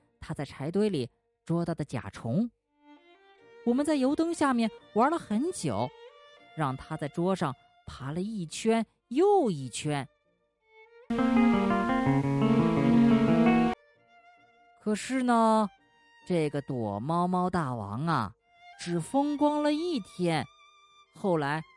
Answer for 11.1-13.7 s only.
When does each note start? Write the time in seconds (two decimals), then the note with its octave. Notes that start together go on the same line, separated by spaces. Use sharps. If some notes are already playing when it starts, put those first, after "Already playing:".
Already playing: A#3
11.19 C4
11.37 G#4
11.53 G3
11.70 F4
11.89 C4
12.06 C#3
12.24 C#3
12.41 A3 A#3
12.59 E3
12.76 C#3 A#3
12.93 C#3
13.11 A3
13.28 E3
13.46 F#4